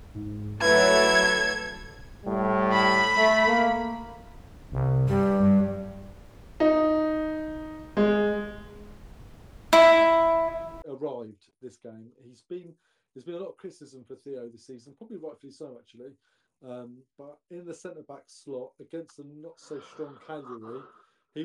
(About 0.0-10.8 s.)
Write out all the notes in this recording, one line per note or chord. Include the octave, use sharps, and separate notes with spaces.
G#2
F#3 A3 E4 A4 B4 G#6
A2 G3
B5
A3
A#3
C2
G2 G3
G2
D#4
G#3
E4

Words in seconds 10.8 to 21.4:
arrived this game. He's been there's been a lot of criticism for Theo this season, probably rightfully so actually. Um, but in the centre back slot against the not so strong Cagliari, he